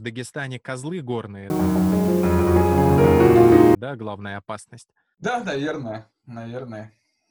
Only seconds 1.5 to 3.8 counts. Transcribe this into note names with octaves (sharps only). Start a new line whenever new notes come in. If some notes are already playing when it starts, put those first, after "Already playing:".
Already playing: D#3 F#3 F#4
F#2
F#2
G#3
F3
F2
F2
F#4
F#3 G#4
C#3
G#4
D#2
A#4
D#2
A#2 F#4
G#3 F4
G#3 D#4